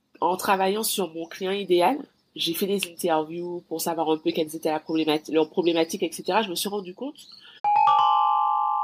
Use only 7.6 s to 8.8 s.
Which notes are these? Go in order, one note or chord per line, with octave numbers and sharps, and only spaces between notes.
G#5
A5
D6
C6